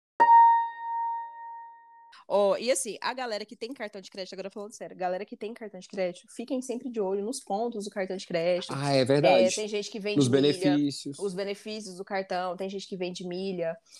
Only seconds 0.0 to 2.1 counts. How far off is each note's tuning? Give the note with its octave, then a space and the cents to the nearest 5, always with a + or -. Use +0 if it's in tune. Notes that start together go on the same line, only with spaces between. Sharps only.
A#5 -10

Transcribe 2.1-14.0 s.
ó, e assim, a galera que tem cartão de crédito, agora falando sério, galera que tem cartão de crédito, fiquem sempre de olho nos pontos do cartão de crédito. Ah, é É, verdade. tem gente que vende Nos milha. benefícios. os benefícios do cartão, tem gente que vende milha,